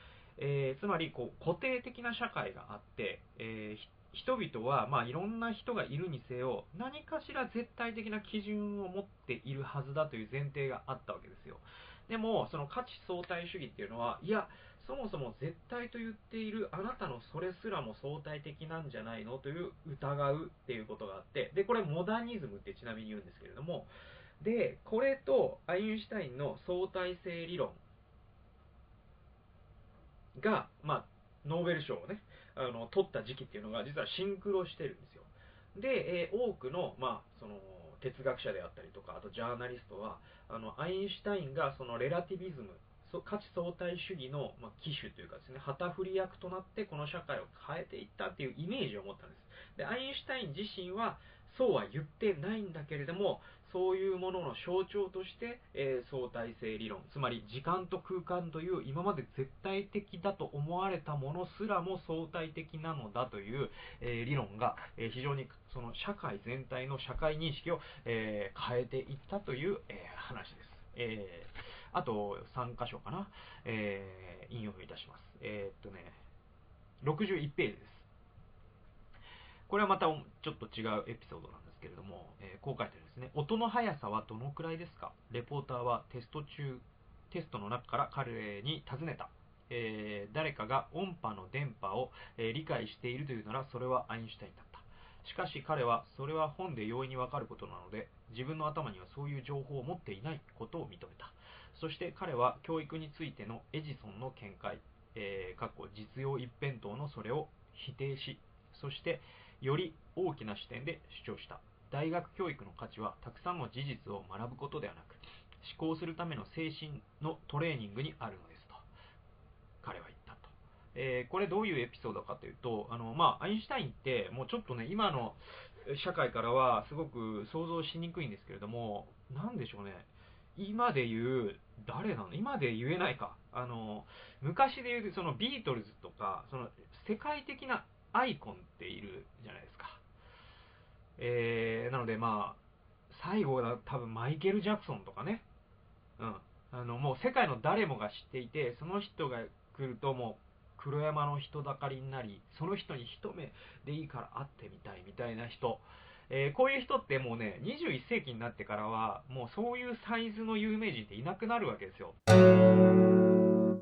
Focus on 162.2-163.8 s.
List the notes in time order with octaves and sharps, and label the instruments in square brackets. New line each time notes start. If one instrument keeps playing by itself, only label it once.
[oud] A2 F#3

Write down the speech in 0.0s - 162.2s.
えー、つまりこう固定的な社会があって、えー、人々は、まあ、いろんな人がいるにせよ、何かしら絶対的な基準を持っているはずだという前提があったわけですよ。でも、その価値相対主義っていうのは、いや、そもそも絶対と言っているあなたのそれすらも相対的なんじゃないのという疑うっていうことがあって、で、これモダニズムってちなみに言うんですけれども、で、これとアインシュタインの相対性理論が、まあ、ノーベル賞をね、あの、取った時期っていうのが実はシンクロしてるんですよ。で、えー、多くの、まあ、その、哲学者であったりとか、あとジャーナリストは、あの、アインシュタインがそのレラティビズム、価値相対主義の、まあ、機種というかですね、旗振り役となってこの社会を変えていったっていうイメージを持ったんです。で、アインシュタイン自身はそうは言ってないんだけれども、そういうものの象徴として、えー、相対性理論、つまり時間と空間という今まで絶対的だと思われたものすらも相対的なのだという、えー、理論が、えー、非常にその社会全体の社会認識を、え変えていったという、え話です。え あと3箇所かな、え引用いたします。えっとね、61ページです。これはまたちょっと違うエピソードなんですけれども、えー、こう書いてあるんですね。音の速さはどのくらいですか？レポーターはテスト中、テストの中から彼に尋ねた。えー、誰かが音波の電波を、えー、理解しているというならそれはアインシュタインだった。しかし彼はそれは本で容易にわかることなので自分の頭にはそういう情報を持っていないことを認めた。そして彼は教育についてのエジソンの見解、えー、実用一辺倒のそれを否定し、そしてより大きな視点で主張した。大学教育の価値はたくさんの事実を学ぶことではなく、思考するための精神のトレーニングにあるのですと、彼は言ったと。えー、これどういうエピソードかというと、あの、まあ、アインシュタインってもうちょっとね、今の社会からはすごく想像しにくいんですけれども、なんでしょうね。今で言う、誰なの？今で言えないか。あの、昔で言う、そのビートルズとか、その世界的なアイコンっているじゃないですか。えー、なのでまあ、最後は多分マイケル・ジャクソンとかね。うん。あの、もう世界の誰もが知っていて、その人が来るともう、黒山の人だかりになり、その人に一目でいいから会ってみたいみたいな人。えー、こういう人ってもうね、21世紀になってからは、もうそういうサイズの有名人っていなくなるわけですよ。